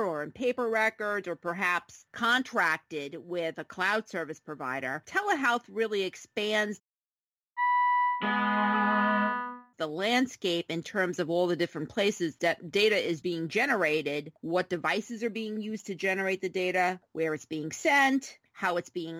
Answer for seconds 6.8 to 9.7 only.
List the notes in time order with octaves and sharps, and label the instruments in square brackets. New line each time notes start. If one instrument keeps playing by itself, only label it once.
[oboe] B5
[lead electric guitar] G#3 [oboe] B3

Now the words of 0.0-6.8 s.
or in paper records or perhaps contracted with a cloud service provider, telehealth really expands